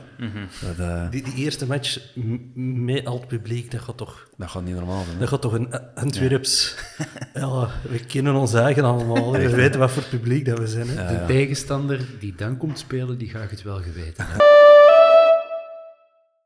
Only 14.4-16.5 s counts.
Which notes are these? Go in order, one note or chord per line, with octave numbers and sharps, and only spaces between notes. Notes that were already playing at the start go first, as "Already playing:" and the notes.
Already playing: D5
E5